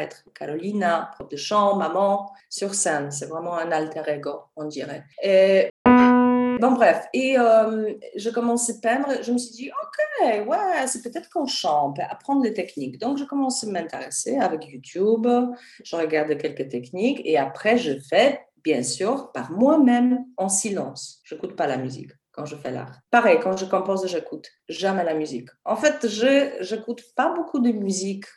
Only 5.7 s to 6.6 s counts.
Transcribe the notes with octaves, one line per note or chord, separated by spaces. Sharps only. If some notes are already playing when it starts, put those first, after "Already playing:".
B3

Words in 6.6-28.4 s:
bon bref, et euh, je commençais à peindre. Je me suis dit, ok, ouais, c'est peut-être qu'on chante, apprendre des techniques. Donc je commence à m'intéresser avec YouTube. Je regarde quelques techniques et après je fais bien sûr par moi-même en silence. Je n'écoute pas la musique quand je fais l'art. Pareil, quand je compose, j'écoute jamais la musique. En fait, je n'écoute pas beaucoup de musique